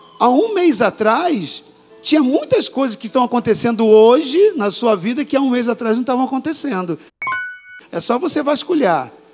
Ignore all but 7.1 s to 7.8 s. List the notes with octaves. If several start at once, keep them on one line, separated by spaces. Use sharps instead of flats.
C#7
C6
F#6